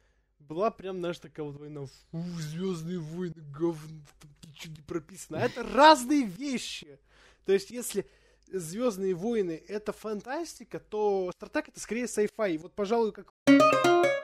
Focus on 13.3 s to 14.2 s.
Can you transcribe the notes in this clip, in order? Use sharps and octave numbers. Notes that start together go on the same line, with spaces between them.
C#4
D#5
C5
F4
C#5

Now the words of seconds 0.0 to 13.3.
была прям, знаешь, такая вот война. Фу, Звездные войны, говно, там ничего не прописано. А это разные вещи. То есть, если Звездные войны это фантастика, то Стартрек это скорее. И вот, пожалуй, как